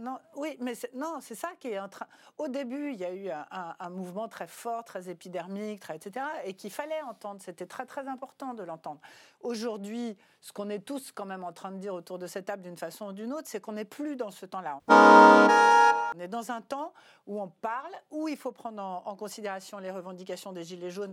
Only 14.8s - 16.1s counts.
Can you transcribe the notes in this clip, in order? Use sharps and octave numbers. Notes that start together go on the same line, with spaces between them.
G#3 B3 C#4 D#4 A#4
A#4 G#5 A#5